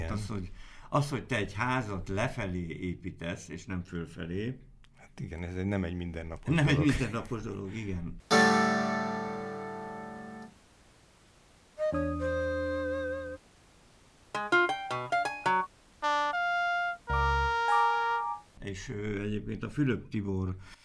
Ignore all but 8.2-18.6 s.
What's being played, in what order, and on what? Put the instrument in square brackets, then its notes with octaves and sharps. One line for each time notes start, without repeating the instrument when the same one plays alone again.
[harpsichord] A2 D3 G3 A3
[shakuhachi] D#5
[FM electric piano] E2 D4 D#6 [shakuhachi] C#5
[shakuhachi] C5
[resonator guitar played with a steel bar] G#3
F4
G5
B2
F5
G#5
F#3
[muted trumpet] D4
F5
[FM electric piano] C#2 D6 [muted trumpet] A#4
[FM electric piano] G#5 A#5 D6